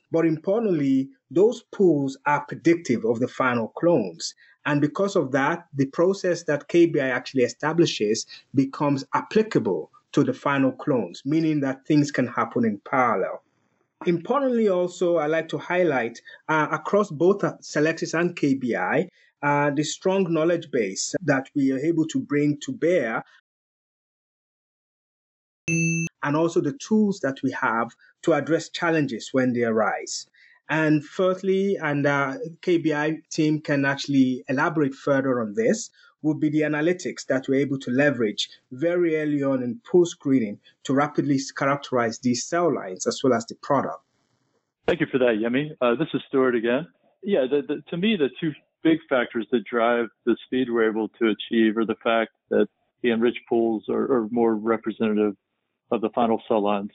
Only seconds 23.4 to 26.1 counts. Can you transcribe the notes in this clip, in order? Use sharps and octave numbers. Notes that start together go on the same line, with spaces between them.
E3 E7